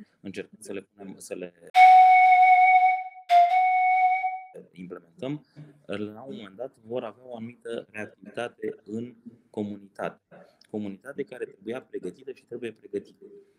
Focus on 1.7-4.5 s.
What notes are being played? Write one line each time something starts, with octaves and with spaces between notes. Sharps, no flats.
F#5
F5
F#5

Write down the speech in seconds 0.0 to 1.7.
încercăm să le, punem, să le